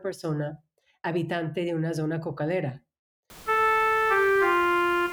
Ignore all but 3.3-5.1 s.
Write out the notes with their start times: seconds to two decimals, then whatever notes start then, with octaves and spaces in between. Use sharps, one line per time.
3.47 A4
4.10 G4
4.40 F4